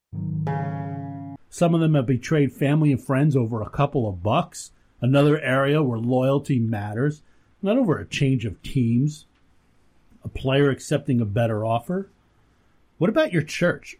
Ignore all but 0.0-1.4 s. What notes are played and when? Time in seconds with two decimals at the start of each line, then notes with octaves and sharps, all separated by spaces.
0.13 G#2 D#3 F#3
0.47 C#3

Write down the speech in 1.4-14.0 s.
Some of them have betrayed family and friends over a couple of bucks. Another area where loyalty matters, not over a change of teams, a player accepting a better offer. What about your church?